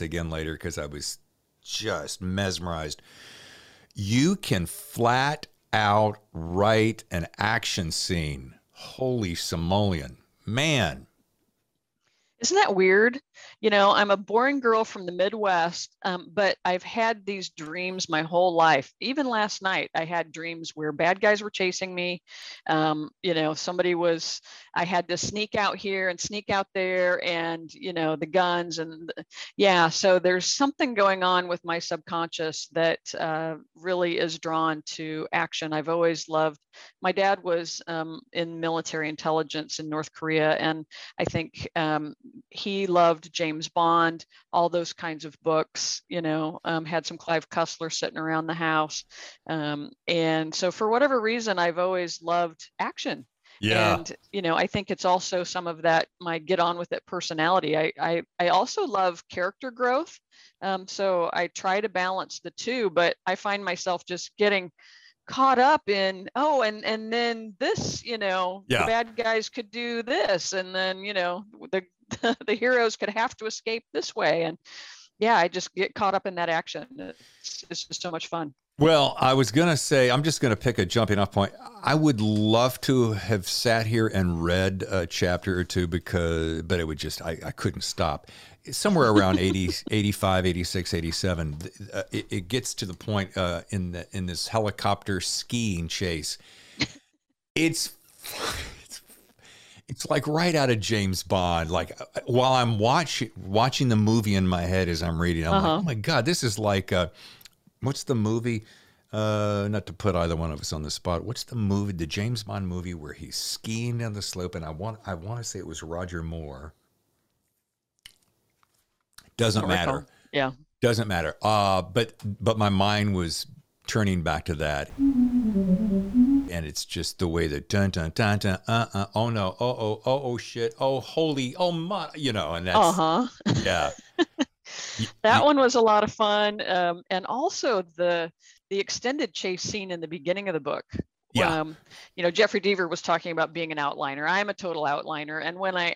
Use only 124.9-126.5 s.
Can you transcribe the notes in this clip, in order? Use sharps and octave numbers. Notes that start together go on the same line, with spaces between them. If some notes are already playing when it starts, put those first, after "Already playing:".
C#4
B3
B3
A3
G3
F#3
A3
G3
B3
C#4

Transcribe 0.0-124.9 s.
again later because I was just mesmerized. You can flat out write an action scene. Holy simoleon, man! Isn't that weird? You know, I'm a boring girl from the Midwest, um, but I've had these dreams my whole life. Even last night, I had dreams where bad guys were chasing me. Um, you know, somebody was, I had to sneak out here and sneak out there, and, you know, the guns. And yeah, so there's something going on with my subconscious that uh, really is drawn to action. I've always loved, my dad was um, in military intelligence in North Korea, and I think um, he loved James Bond, all those kinds of books, you know, um, had some Clive Cussler sitting around the house. Um, and so for whatever reason, I've always loved action. Yeah. And, you know, I think it's also some of that, my get on with it personality. I, I, I also love character growth. Um, so I try to balance the two, but I find myself just getting caught up in oh and and then this you know yeah. the bad guys could do this and then you know the the heroes could have to escape this way. And yeah i just get caught up in that action. It's, it's just so much fun. Well i was going to say i'm just going to pick a jumping off point. I would love to have sat here and read a chapter or two because but it would just i, I couldn't stop. Somewhere around 80 85 86 87 uh, it, it, gets to the point uh, in the in this helicopter skiing chase. It's it's like right out of James Bond. Like uh, while I'm watching watching the movie in my head as I'm reading, I'm uh-huh. like, oh my god, this is like, uh, what's the movie? Uh, not to put either one of us on the spot. What's the movie, the James Bond movie where he's skiing down the slope? And I want, I want to say it was Roger Moore. Doesn't matter. Yeah. Doesn't matter. Uh, but but my mind was turning back to that,